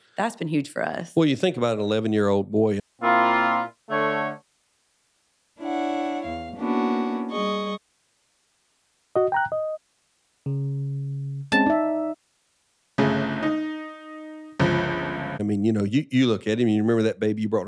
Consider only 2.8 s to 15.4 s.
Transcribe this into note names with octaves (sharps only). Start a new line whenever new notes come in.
A#2 A#3 C4 E4 F4
D3 A3 C#5
D4 E4 C#5 F#5
E2 F5
A#3 B3 C#4 D4 E4 F#4
G3 G#4 D#5 C#6
F#4 D#5
G5 A#5 F#6
D#5
C#3
G#3 C4 C#4 A5
D#4 D5 E5
G1 C#3 A3 G#4
D#4
G1 C#2 F3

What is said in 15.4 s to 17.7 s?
I mean, you know, you, you look at him you remember that baby you brought